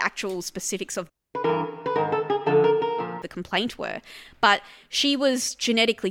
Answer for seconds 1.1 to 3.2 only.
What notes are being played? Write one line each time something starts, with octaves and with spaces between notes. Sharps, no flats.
B4
G2 E3 A#4
B4
G#2 D#3 A#4
A4
G#4
F#2 D3 F3 A4
A#4
A#4
A#2 F3